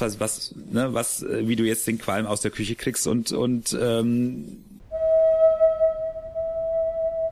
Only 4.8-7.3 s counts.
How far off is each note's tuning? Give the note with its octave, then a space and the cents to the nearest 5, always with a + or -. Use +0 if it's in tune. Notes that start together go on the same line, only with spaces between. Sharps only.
E5 -40
E5 -15